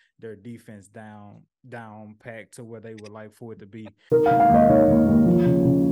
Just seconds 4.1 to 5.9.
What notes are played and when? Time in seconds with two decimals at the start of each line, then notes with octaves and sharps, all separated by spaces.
4.11 D#3 A#4
4.26 D#3 F5
4.40 F5
4.49 D#2
4.54 D#5
4.69 D#3 C#5
4.88 D#2
5.06 D#2
5.26 F3
5.46 C#3
5.65 C#3